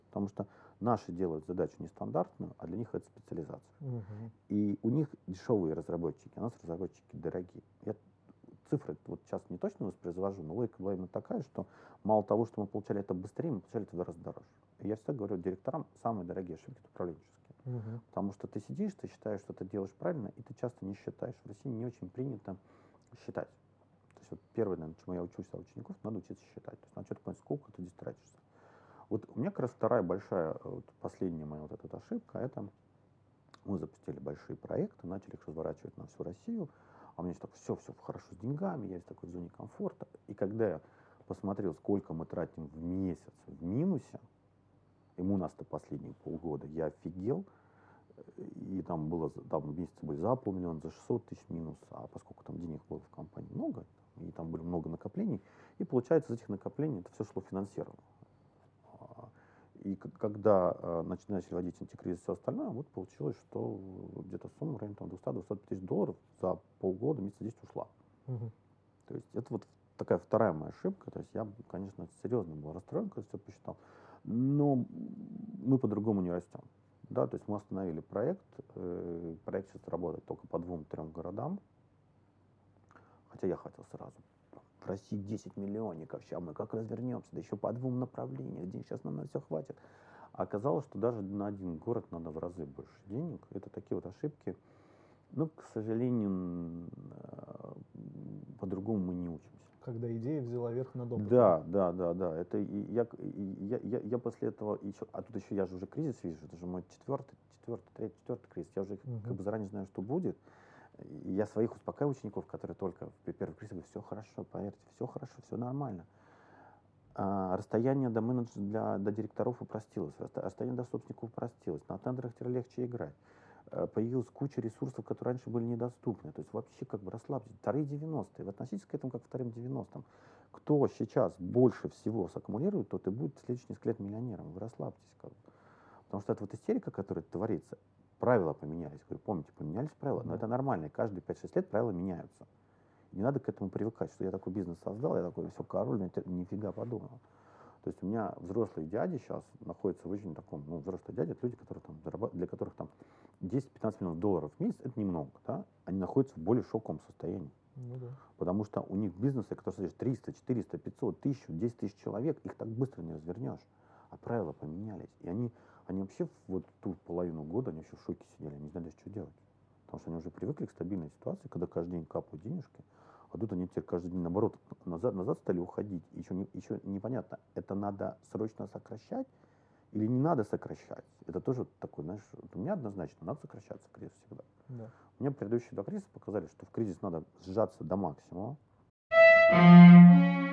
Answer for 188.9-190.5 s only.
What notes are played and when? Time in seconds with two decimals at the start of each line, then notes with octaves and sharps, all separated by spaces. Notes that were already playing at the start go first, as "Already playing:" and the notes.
189.14 E5
189.51 F3
190.08 C#4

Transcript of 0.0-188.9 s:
Потому что наши делают задачу нестандартную, а для них это специализация. Угу. И у них дешевые разработчики, а у нас разработчики дорогие. Я цифры вот сейчас не точно воспроизвожу, но логика была именно такая, что мало того, что мы получали это быстрее, мы получали это в два раза дороже. И я всегда говорю директорам, самые дорогие ошибки это управленческие. Угу. Потому что ты сидишь, ты считаешь, что ты делаешь правильно, и ты часто не считаешь. В России не очень принято считать. То есть вот первое, наверное, чему я учусь у учеников, надо учиться считать. То есть надо четко понять, сколько ты здесь тратишься. Вот у меня как раз вторая большая, вот последняя моя вот эта ошибка, это мы запустили большие проекты, начали их разворачивать на всю Россию, а у меня так все, все хорошо с деньгами, я в такой зоне комфорта. И когда я посмотрел, сколько мы тратим в месяц в минусе, ему у нас-то последние полгода, я офигел, и там было, там месяцы были за полмиллиона, за 600 тысяч минус, а поскольку там денег было в компании много, и там были много накоплений, и получается из этих накоплений это все шло финансирование. И когда э, начали вводить антикризис и все остальное, вот получилось, что где-то сумма в районе 200-250 тысяч долларов за полгода, месяца 10 ушла. Угу. То есть это вот такая вторая моя ошибка. То есть я, конечно, серьезно был расстроен, когда все посчитал. Но мы по-другому не растем. Да, то есть мы остановили проект. Э, проект сейчас работает только по двум-трем городам. Хотя я хотел сразу в России 10 миллионников, сейчас мы как развернемся, да еще по двум направлениям, денег сейчас нам на все хватит. А оказалось, что даже на один город надо в разы больше денег. Это такие вот ошибки. Но, к сожалению, э, по-другому мы не учимся. Когда идея взяла верх над опытом. Да, да, да, да. Это я, я, я, я после этого еще, а тут еще я же уже кризис вижу, это же мой четвертый, четвертый, третий, четвертый кризис. Я уже угу. как бы заранее знаю, что будет. Я своих успокаиваю учеников, которые только в первый кризис говорю, все хорошо, поверьте, все хорошо, все нормально. А, расстояние до менеджера, для, до директоров упростилось, расстояние до собственников упростилось, на тендерах теперь легче играть. А, появилась куча ресурсов, которые раньше были недоступны. То есть вообще как бы расслабьтесь. Вторые 90-е. Вы относитесь к этому как к вторым 90-м. Кто сейчас больше всего саккумулирует, тот и будет в следующие несколько лет миллионером. Вы расслабьтесь. Как бы. Потому что это вот истерика, которая творится, правила поменялись. Говорю, помните, поменялись правила, но это нормально, каждые 5-6 лет правила меняются. не надо к этому привыкать, что я такой бизнес создал, я такой, все, король, мне нифига подумал. То есть у меня взрослые дяди сейчас находятся в очень таком, ну, взрослые дяди, это люди, которые там зарабатывают, для которых там 10-15 миллионов долларов в месяц, это немного, да, они находятся в более шоковом состоянии. Ну, да. Потому что у них бизнесы, которые содержат 300, 400, 500, 1000, 10 тысяч человек, их так быстро не развернешь. А правила поменялись. И они они вообще вот ту половину года, они вообще в шоке сидели, они не знали, что делать. Потому что они уже привыкли к стабильной ситуации, когда каждый день капают денежки, а тут они теперь каждый день, наоборот, назад, назад стали уходить. Еще, не, еще непонятно, это надо срочно сокращать или не надо сокращать. Это тоже такой, знаешь, у меня однозначно надо сокращаться кризис всегда. Да. У меня предыдущие два кризиса показали, что в кризис надо сжаться до максимума,